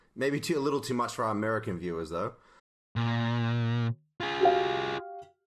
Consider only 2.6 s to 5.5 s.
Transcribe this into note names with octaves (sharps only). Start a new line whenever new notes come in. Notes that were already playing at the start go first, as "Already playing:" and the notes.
A#2
F4 G#4
F#4 G4 F5